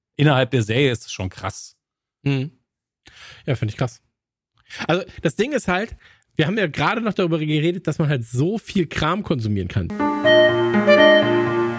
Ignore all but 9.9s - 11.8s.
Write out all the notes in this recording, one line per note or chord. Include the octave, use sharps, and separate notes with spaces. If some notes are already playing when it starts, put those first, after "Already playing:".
Already playing: G#3
D4
A#2 D#5
A#2
G#3
D5
D4 D#5
A#2
A#2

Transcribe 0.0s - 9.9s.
Innerhalb der Serie ist es schon krass. Mhm. Ja, finde ich krass. Also das Ding ist halt, wir haben ja gerade noch darüber geredet, dass man halt so viel Kram konsumieren kann